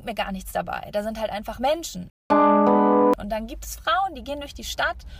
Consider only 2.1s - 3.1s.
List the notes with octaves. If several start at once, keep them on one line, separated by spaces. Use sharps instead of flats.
G#3 D4
B3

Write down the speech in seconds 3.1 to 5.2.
Und dann gibt es Frauen, die gehen durch die Stadt